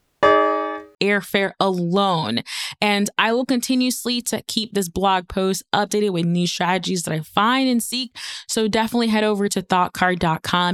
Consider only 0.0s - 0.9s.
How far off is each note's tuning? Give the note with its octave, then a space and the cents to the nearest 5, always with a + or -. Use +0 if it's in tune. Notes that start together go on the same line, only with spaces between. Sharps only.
D#4 +10 G#4 +0 D5 -35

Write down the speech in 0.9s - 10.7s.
airfare alone. And I will continuously to keep this blog post updated with new strategies that I find and seek. So definitely head over to thoughtcard.com,